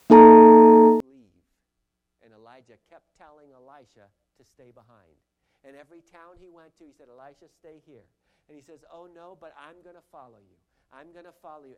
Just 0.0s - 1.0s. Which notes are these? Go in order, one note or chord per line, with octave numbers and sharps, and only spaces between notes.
A#3 D#4 A4 A5 A#5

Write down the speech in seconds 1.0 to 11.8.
leave. And Elijah kept telling Elisha to stay behind. And every town he went to, he said, Elisha, stay here. And he says, Oh, no, but I'm going to follow you. I'm going to follow you,